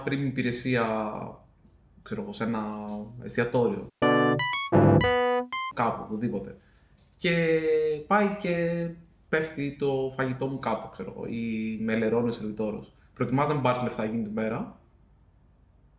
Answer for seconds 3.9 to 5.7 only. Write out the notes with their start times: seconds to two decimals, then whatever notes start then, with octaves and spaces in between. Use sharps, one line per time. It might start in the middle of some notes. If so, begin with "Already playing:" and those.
4.02 B2 D3 D5
4.39 B5
4.53 C#6
4.72 G#1 D2 G2 E3 F3
5.01 B3 B5
5.53 C6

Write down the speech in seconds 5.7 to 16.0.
κάπου, οπουδήποτε. Και πάει και πέφτει το φαγητό μου κάτω, ξέρω εγώ, ή με ελερώνει ο σερβιτόρος. Προτιμάς να μην πάρεις λεφτά εκείνη την μέρα